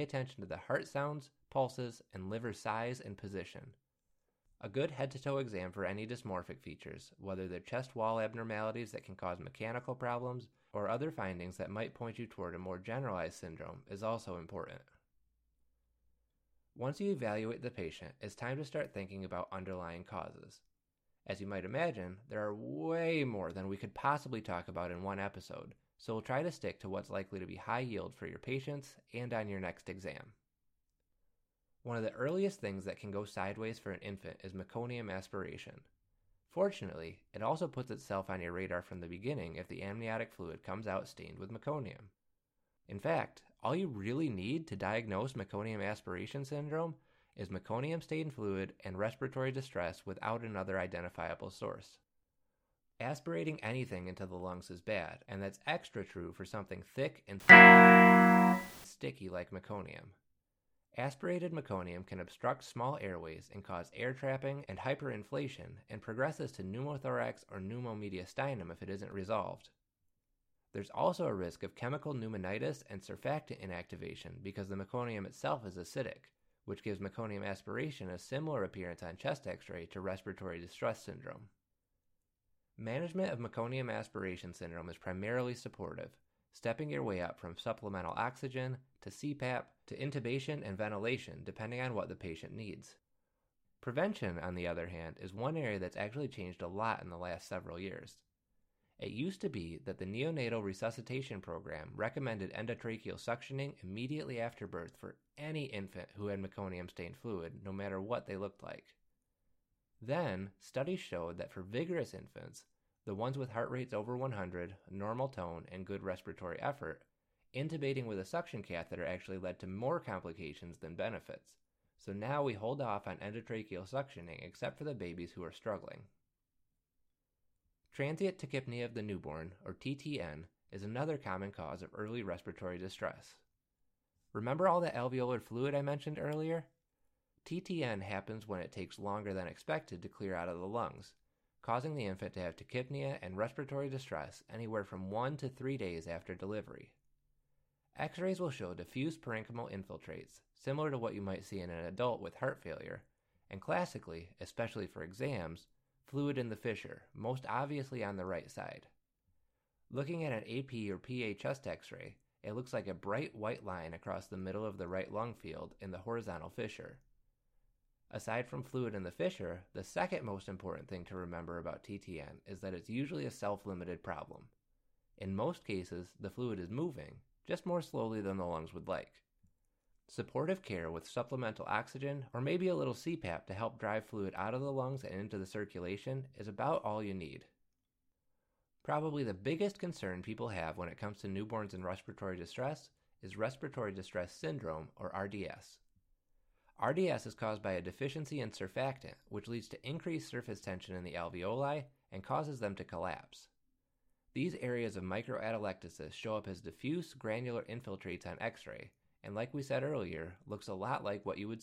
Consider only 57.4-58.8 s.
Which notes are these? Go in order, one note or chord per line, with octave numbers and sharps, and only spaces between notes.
F#3 A#3 E4 B6